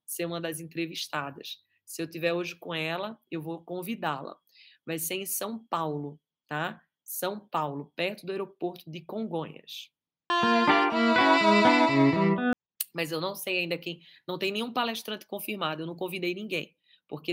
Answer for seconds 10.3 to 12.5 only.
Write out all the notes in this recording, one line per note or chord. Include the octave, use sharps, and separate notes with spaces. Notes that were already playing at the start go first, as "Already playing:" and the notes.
Already playing: F4
A#3
D4 G4 A#4 D5
A#3 E4
C#4 F#4 B4
G#3
B3 D4
C#3
E3 G3
B3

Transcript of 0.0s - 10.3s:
ser uma das entrevistadas. Se eu tiver hoje com ela, eu vou convidá-la. Vai ser em São Paulo, tá? São Paulo, perto do aeroporto de Congonhas